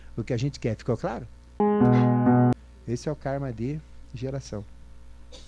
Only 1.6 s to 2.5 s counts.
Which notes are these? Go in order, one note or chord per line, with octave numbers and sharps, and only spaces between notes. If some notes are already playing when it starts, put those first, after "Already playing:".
Already playing: G#3
B2
B2